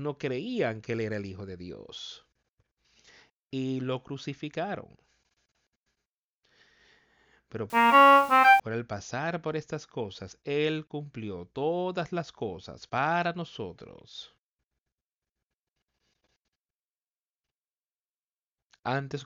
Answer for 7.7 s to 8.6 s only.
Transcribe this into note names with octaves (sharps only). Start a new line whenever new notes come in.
A#3
C#4
C4
G5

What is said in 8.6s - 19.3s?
por el pasar por estas cosas, Él cumplió todas las cosas para nosotros. Antes,